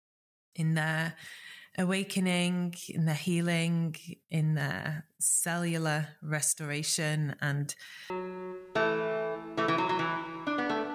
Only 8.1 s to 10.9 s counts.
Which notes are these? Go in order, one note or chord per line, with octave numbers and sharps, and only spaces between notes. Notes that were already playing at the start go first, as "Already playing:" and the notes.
Already playing: F#3
E3 A3
E3 A3
E3
F#3
F#3
E3
D4
B3
A3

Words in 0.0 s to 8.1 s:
in their awakening, in their healing, in their cellular restoration and